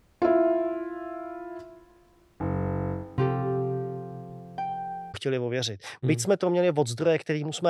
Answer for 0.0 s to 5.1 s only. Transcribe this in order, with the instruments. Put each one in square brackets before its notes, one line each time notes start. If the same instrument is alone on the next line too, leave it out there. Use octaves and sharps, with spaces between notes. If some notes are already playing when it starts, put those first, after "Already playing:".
[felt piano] E4 F4
[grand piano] F#1
[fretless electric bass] C3 [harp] F3 G4 A4
[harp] G5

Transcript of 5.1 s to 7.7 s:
chtěli ověřit. Byť hmm. jsme to měli od zdroje, kterým jsme